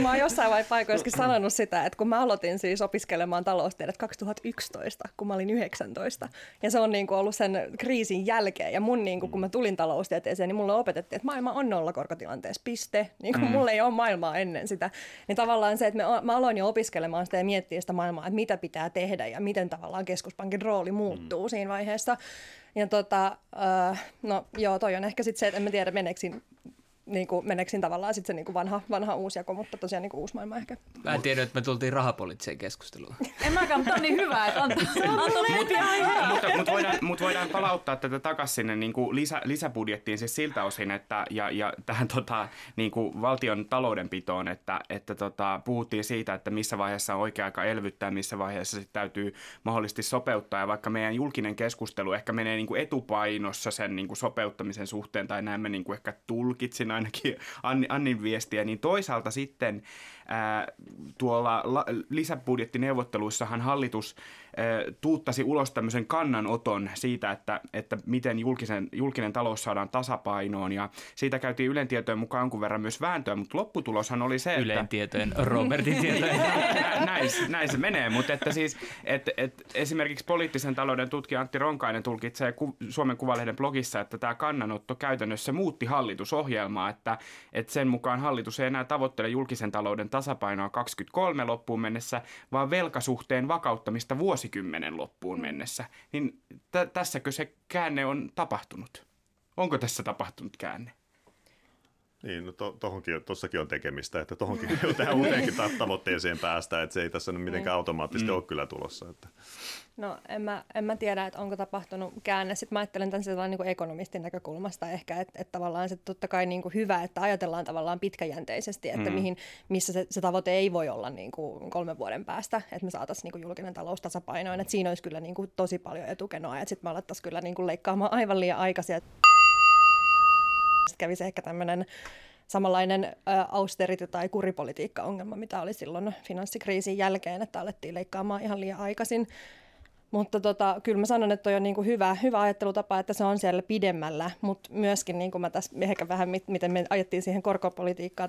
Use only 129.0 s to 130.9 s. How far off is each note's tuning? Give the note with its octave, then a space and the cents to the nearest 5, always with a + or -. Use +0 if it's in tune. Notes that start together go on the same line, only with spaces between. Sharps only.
D#6 -10